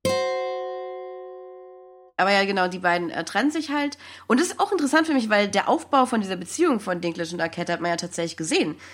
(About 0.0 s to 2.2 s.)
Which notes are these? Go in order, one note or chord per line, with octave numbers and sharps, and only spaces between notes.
F#4 C5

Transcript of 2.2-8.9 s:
Aber ja, genau, die beiden äh, trennen sich halt. Und das ist auch interessant für mich, weil der Aufbau von dieser Beziehung von Dinklage und Arquette hat man ja tatsächlich gesehen.